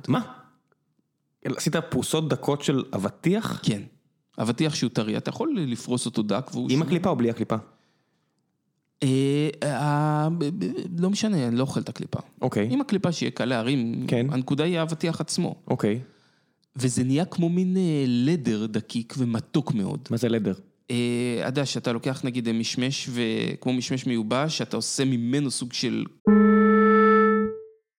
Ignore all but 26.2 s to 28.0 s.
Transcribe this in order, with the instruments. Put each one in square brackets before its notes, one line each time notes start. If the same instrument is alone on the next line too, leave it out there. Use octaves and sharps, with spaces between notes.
[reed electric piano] G#3 [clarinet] A4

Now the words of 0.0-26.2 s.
מה? עשית פרוסות דקות של אבטיח? כן. אבטיח שהוא טרי, אתה יכול לפרוס אותו דק והוא... עם הקליפה או בלי הקליפה? אה, אה, ב- לא משנה, אני לא אוכל את הקליפה. אוקיי. עם הקליפה שיהיה קל להרים, כן. הנקודה היא האבטיח עצמו. אוקיי. וזה נהיה כמו מין אה, לדר דקיק ומתוק מאוד. מה זה לדר? אה, אתה יודע, שאתה לוקח נגיד אה, משמש, וכמו משמש מיובש, שאתה עושה ממנו סוג של